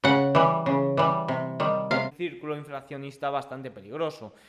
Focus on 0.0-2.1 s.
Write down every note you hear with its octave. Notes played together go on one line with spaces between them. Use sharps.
C#3 F#5
E3 G3
C#3
E3 G3
C3
D#3 G3
C3 F5